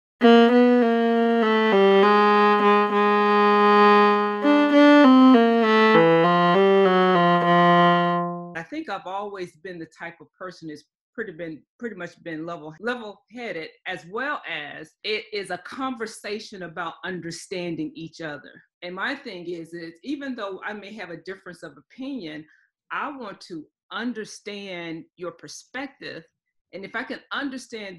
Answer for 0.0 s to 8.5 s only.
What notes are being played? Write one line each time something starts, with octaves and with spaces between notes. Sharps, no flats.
A#3
B3
A#3
A3
G3
G#3
G#3
G#3
D4
D4
C4
A#3
A3
E3
F3
G3
F#3
F3
F3